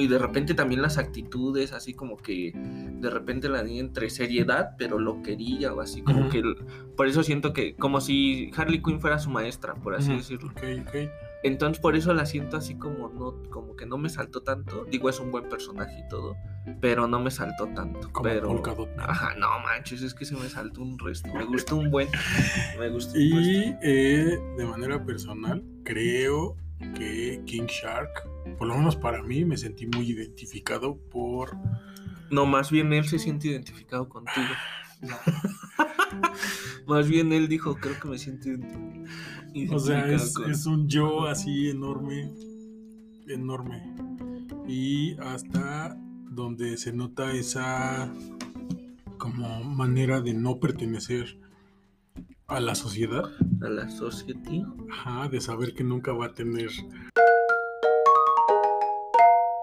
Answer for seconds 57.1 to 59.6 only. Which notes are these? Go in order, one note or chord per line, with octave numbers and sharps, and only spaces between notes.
A#4 F5 F#6
F#6
F6
A#4 D#5 F#5
C#6
D#6
C#6
A#5
G#4 B4 D#5 G#5
G#5
G#5
B4 F5 A#5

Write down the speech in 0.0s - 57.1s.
Y de repente también las actitudes, así como que de repente la niña entre seriedad, pero lo quería, o así como Ujú. que. el- por eso siento que. Como si Harley Quinn fuera su maestra, por así decirlo. Ok, ok. Entonces por eso la siento así como no, como que no me saltó tanto. Digo, es un buen personaje y todo, pero no me saltó tanto. Como pero, ajá, no manches, es que se me saltó un resto. Me gustó un buen, me gustó un resto. Y eh, de manera personal, creo que King Shark, por lo menos para mí, me sentí muy identificado por... No, más bien él se siente identificado contigo. más bien él dijo, creo que me siento O sea, es, con- es un yo así enorme, enorme. Y hasta donde se nota esa como manera de no pertenecer a la sociedad, a la society. Ajá, de saber que nunca va a tener